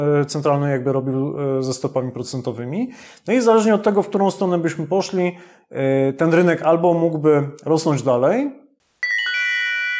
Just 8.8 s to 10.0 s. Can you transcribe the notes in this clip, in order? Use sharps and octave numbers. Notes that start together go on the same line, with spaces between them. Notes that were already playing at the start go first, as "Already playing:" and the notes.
B6
A#6
F#7
F#6
D7